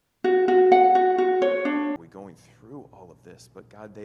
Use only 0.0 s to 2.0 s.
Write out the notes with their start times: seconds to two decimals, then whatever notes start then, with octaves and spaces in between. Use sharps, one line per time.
0.24 F#4
0.48 F#4
0.72 F#5
0.95 F#4
1.18 F#4
1.42 C#5
1.65 D4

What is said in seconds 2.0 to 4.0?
we going through all of this? But God, they